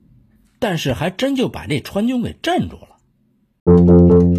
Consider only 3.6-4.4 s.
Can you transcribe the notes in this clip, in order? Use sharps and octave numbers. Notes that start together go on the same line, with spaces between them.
F2 A4
F2 A4
F2 A4